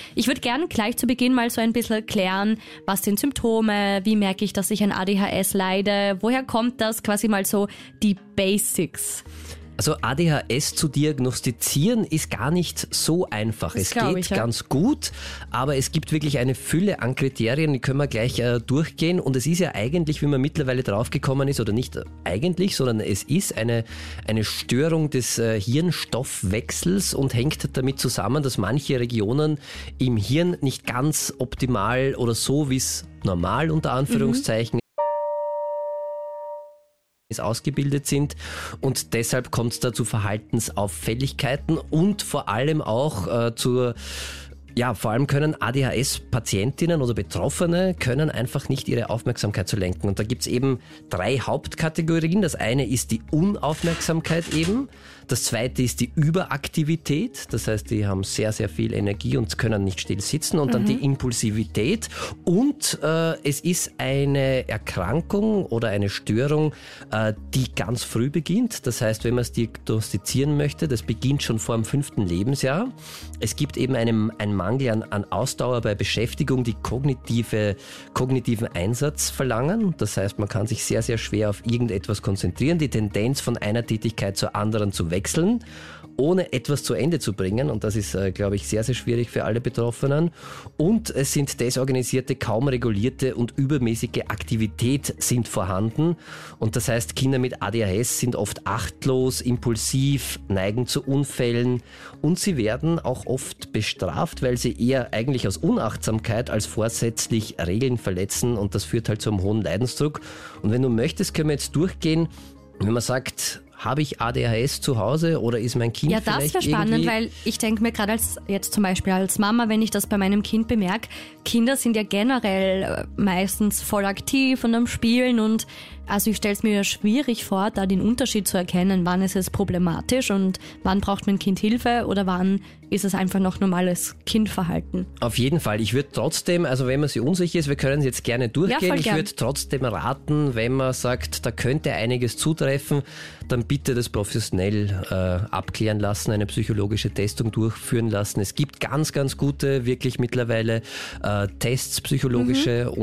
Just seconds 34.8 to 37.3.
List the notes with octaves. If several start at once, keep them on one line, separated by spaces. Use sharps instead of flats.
D5 A#5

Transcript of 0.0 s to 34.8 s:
Ich würde gerne gleich zu Beginn mal so ein bisschen klären, was sind Symptome, wie merke ich, dass ich an ADHS leide, woher kommt das, quasi mal so die Basics. Also ADHS zu diagnostizieren ist gar nicht so einfach. Das es geht ich, ja. ganz gut, aber es gibt wirklich eine Fülle an Kriterien, die können wir gleich äh, durchgehen. Und es ist ja eigentlich, wie man mittlerweile draufgekommen ist, oder nicht eigentlich, sondern es ist eine, eine Störung des äh, Hirnstoffwechsels und hängt damit zusammen, dass manche Regionen im Hirn nicht ganz optimal oder so, wie es normal unter Anführungszeichen mhm.